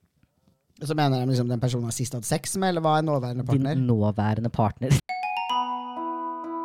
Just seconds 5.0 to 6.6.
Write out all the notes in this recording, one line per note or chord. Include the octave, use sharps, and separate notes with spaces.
F#5
G#5
A#5
B3 B5
E4
E4